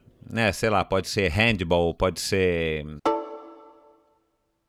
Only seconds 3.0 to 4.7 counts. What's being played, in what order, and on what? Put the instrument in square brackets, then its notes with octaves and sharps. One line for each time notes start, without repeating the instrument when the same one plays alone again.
[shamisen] E4 A4 D5